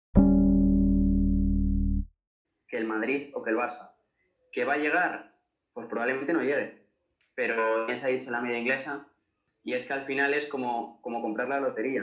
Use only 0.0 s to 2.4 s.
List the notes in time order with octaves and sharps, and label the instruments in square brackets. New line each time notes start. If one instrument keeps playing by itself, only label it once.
[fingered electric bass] D1 G3 C#4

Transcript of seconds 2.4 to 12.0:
que el Madrid o que el Barça. ¿Que va a llegar? Pues probablemente no llegue. Pero ya se ha dicho la media inglesa, y es que al final es como, como comprar la lotería.